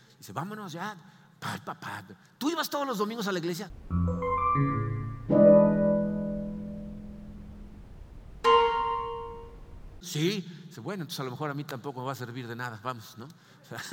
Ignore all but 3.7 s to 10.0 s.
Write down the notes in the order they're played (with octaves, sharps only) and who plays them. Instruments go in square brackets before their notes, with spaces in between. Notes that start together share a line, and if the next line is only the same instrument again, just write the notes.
[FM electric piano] F2
B4
C6
D6
C#3
A2
[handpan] E3 G#3 D4 B4 D5 D#5
[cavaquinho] A#4 A#5 C6 C#6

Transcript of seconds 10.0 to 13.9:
Sí. Dice, bueno, entonces a lo mejor a mí tampoco me va a servir de nada. Vamos, ¿no?